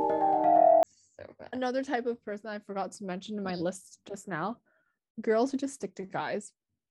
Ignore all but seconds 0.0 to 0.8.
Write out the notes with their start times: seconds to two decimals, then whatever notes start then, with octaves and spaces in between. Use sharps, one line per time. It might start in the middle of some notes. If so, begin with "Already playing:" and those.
Already playing: D#4 G4 A#4 D5 G#5 A5
0.10 D#5
0.21 G5
0.33 F#5
0.44 F5
0.56 E5